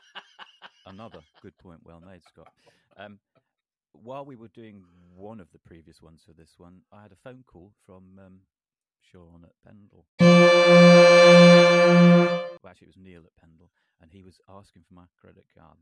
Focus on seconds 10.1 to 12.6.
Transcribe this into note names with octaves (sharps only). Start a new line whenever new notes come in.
F3 C5 D5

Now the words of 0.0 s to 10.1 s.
another good point, well made, Scott. Um, while we were doing one of the previous ones for this one, I had a phone call from um, Sean at Pendle.